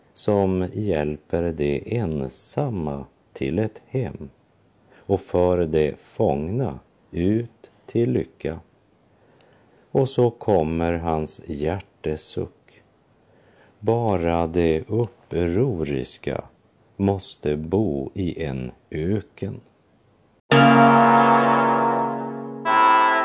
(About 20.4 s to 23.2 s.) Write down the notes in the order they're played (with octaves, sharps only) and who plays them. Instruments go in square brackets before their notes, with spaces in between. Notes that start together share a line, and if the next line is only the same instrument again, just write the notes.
[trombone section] A#2 E3 F#3 [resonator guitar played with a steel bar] C#3 A#3
[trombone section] A2 C3 E4